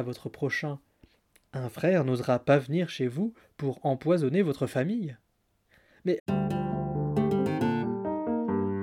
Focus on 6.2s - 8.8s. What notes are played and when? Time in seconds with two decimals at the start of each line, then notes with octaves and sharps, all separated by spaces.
6.28 D2 G3
6.50 F3 G3
6.72 D2
6.95 D3
7.16 A3 G4
7.31 G3
7.38 C4
7.46 D#3
7.60 A#2 D3
7.83 G3
8.05 D#4
8.27 A#3
8.48 G2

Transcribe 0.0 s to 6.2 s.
votre prochain, un frère n'osera pas venir chez vous pour empoisonner votre famille. Mais